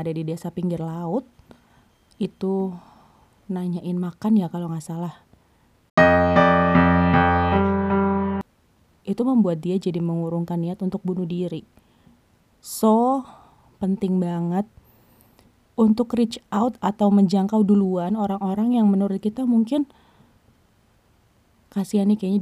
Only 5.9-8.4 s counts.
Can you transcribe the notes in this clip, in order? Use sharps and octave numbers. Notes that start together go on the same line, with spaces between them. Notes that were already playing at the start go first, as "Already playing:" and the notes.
F2 D#5
F2 D5
F2
F2
G3
G3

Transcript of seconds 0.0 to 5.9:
ada di desa pinggir laut itu nanyain makan ya kalau nggak salah